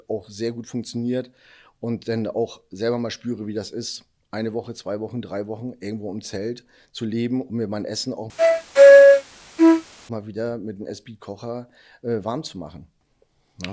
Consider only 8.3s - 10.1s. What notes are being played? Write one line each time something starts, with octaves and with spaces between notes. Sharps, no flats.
E5
C#5
E4